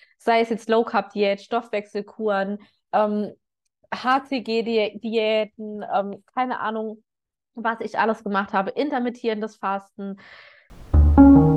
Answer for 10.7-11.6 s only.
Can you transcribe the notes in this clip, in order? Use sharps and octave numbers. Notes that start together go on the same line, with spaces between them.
D2
C#4
D#3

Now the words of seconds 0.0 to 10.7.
Sei es jetzt Low Carb Diät, Stoffwechselkuren, ähm, HCG-Diäten, ähm, keine Ahnung, was ich alles gemacht habe, intermittierendes Fasten,